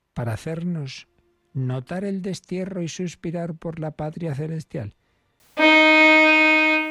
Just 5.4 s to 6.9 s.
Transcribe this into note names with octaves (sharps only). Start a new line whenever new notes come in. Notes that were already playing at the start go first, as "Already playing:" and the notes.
D#4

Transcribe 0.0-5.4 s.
para hacernos notar el destierro y suspirar por la patria celestial.